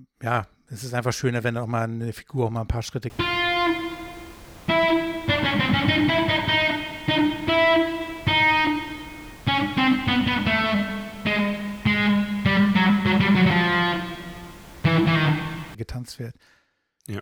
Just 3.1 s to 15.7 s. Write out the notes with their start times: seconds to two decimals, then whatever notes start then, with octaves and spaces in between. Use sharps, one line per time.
3.20 F4
4.70 E4
5.29 D4
5.44 C#4
5.59 C4
5.74 C#4
5.88 D#4
6.09 E4
6.29 D#4
6.48 D#4
7.08 D#4
7.48 E4
8.28 D#4
9.47 C#4
9.77 C4
10.08 B3
10.27 B3
10.46 A3
11.26 G#3
11.86 G#3
12.46 G3
12.76 F#3
13.06 F#3
13.20 G3
13.35 F#3
13.46 F#3
13.51 F3
14.85 E3
15.07 E3
15.15 D#3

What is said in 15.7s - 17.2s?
getanzt wird. Ja.